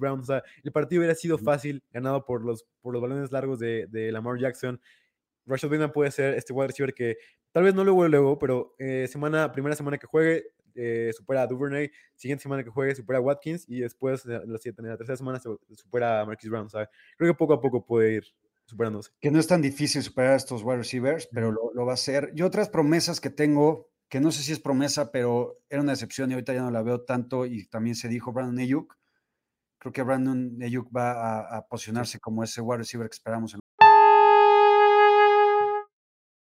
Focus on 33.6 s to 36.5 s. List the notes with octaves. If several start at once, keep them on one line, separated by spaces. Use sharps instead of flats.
G#4 A5